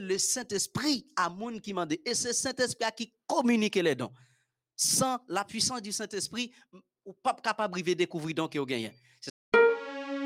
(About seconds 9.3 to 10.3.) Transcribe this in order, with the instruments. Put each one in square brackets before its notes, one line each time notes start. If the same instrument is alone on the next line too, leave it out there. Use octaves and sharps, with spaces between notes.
[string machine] C#4 [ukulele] A#4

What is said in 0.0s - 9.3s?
le Saint-Esprit à moun qui m'a Et c'est Saint-Esprit qui communique les dons. Sans la puissance du Saint-Esprit, ou pas capable de découvrir donc au gagne. C'est